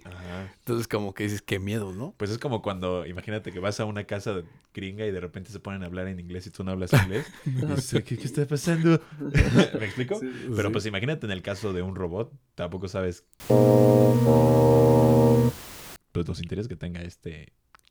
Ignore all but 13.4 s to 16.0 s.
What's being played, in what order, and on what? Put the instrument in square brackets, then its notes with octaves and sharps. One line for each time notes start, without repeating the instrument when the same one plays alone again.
[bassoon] G#2 [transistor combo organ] B2 A#3
[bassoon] D#2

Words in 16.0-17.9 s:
pues, los intereses que tenga este...